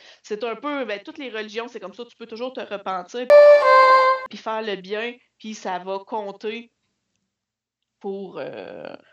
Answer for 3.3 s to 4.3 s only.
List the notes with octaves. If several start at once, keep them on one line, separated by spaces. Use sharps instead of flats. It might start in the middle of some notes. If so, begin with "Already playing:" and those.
Already playing: D5
C5